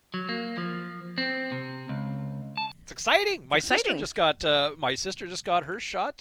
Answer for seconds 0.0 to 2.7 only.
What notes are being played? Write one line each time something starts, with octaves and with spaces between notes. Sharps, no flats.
F#3
A#3
F3
C4
C3
C#2
A5